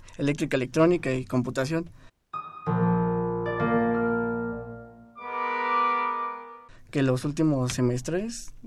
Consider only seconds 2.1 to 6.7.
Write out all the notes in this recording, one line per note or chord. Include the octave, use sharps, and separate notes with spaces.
D#6
A#1
D5
A#3
F6
G#3 B3 A#4 D6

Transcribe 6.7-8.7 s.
que los últimos semestres,